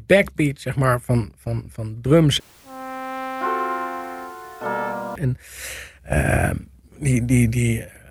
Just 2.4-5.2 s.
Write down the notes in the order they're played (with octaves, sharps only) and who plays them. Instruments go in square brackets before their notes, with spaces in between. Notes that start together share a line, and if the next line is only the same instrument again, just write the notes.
[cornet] C4
[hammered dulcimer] F4 F#4 A4
[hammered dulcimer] B2 G3 A#3 [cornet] A4